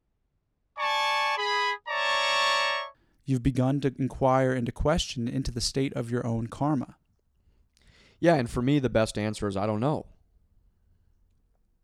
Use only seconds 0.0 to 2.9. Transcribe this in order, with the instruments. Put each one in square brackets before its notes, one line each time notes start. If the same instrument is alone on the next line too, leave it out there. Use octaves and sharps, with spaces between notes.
[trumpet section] D5 G#5 A5 C#6
G#4 B5
C#5 D5 E5 A5 A#5 C#6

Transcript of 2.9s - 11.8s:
You've begun to inquire and to question into the state of your own karma. Yeah, and for me, the best answer is I don't know.